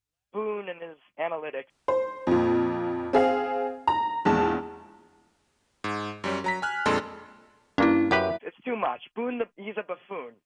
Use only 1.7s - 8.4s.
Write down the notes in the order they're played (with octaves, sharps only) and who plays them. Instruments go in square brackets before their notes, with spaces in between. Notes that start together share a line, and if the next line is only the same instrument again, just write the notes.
[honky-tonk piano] C5
F2 A#2
C4 G#4 F5
A#5
A#1 E2 G#3 A5
[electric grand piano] G#2
F#2 G3 C#4
F#3 A#5 B6
G#5 F6 F#6
F2 A#2 G#3 D4 A4 C6
[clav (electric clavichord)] G2 A#3 [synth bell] C#4 E4
[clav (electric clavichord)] F#2 G4 B4 [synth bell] E5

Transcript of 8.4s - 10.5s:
It's too much. Boone, the, he's a buffoon.